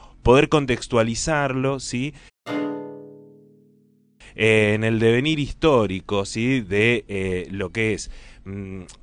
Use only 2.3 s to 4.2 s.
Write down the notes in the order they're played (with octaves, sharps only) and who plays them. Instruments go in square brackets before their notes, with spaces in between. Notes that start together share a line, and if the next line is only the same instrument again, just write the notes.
[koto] A2 D3 G#3 B3 D4 F5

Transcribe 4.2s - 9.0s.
Eh, en el devenir histórico, ¿sí? De eh, lo que es mm,